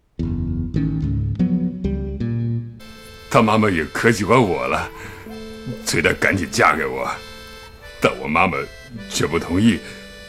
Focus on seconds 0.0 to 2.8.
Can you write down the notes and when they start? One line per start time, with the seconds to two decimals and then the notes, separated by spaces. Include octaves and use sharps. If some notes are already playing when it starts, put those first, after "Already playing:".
0.19 F#1 E2
0.74 A1 D#3 C#4
1.02 C#2 G#2
1.39 F3 F#3 B3
1.84 C#2 G3
2.20 A#2